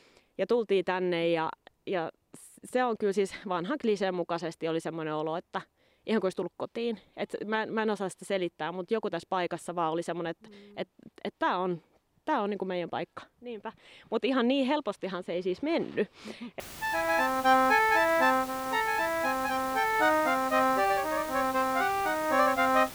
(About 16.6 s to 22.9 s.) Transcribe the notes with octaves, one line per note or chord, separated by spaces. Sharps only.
A5
E4 G#5
G#5
C4 A5
C4 G5
A4 G#5
G#5
E4 A5
C4 A5
C4
A4 A#5
G#5
E4 A5
C4 G#5
G#5
C4 G5
A4 G5
D#4 F#5
C4 F5
C4 D#5
G4 D5
D5
C#5
D#4
C#5
D5
C4
C#5
C4 C5
F5
G4 F#5
D#4 F#5
C4 C#5
D5
C#5
C4 F5
D#5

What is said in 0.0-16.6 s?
ja tultiin tänne ja, ja se on kyllä siis vanhan kliseen mukaisesti oli semmoinen olo, että ihan kuin olisi tullut kotiin. Et mä, mä en osaa sitä selittää, mutta joku tässä paikassa vaan oli semmoinen, että mm. et, et tämä on, tää on niinku meidän paikka. Niinpä. Mutta ihan niin helpostihan se ei siis mennyt.